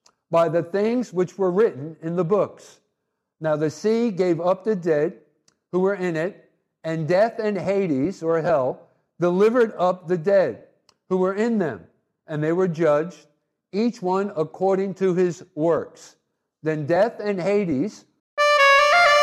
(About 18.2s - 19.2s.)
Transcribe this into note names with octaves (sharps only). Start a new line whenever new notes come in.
D5
C#5
D5
F5
D5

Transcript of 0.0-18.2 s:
by the things which were written in the books. Now the sea gave up the dead who were in it, and death and Hades, or hell, delivered up the dead who were in them, and they were judged, each one according to his works. Then death and Hades